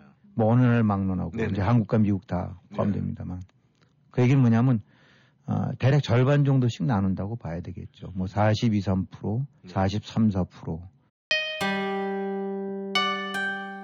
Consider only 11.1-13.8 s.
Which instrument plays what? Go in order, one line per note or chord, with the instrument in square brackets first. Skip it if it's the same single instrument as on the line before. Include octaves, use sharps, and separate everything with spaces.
[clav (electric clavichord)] D#5
[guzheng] G3
[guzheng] D5 [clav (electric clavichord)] F#5
[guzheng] G5